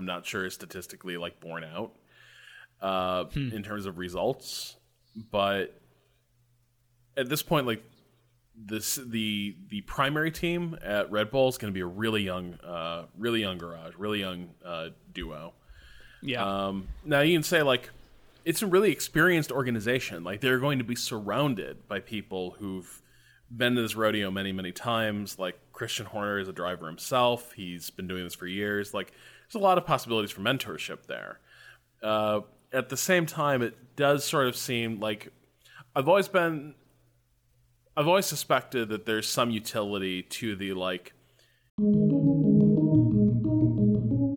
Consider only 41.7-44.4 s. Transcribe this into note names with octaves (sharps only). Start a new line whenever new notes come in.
G#3
D#3
C#4
D#3
G#3
D#3
D#4
A#2
G#3
A#2
D#4
A#2
G#3
A#2
C#4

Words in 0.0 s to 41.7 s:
not sure is statistically like borne out uh, hmm. in terms of results. But at this point, like this, the the primary team at Red Bull is going to be a really young, uh, really young garage, really young uh, duo. Yeah. Um, now you can say like it's a really experienced organization. Like they're going to be surrounded by people who've been to this rodeo many, many times. Like Christian Horner is a driver himself. He's been doing this for years. Like there's a lot of possibilities for mentorship there. Uh, at the same time, it does sort of seem like I've always been, I've always suspected that there's some utility to the like